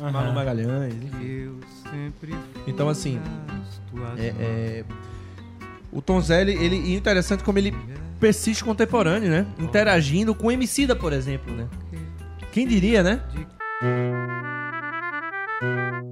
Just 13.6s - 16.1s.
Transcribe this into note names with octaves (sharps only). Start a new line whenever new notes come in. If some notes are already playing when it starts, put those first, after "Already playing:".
Already playing: A4
B2
F4
F4
D4
E4
D4
E4
F4
D4
E4
G4
A4
B2 B4
G4
F4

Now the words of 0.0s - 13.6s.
Malu Magalhães. enfim. Então, assim, é, é, o Tom Zé, ele, e interessante como ele persiste contemporâneo, né? Interagindo com o Emicida, por exemplo, né? Quem diria, né?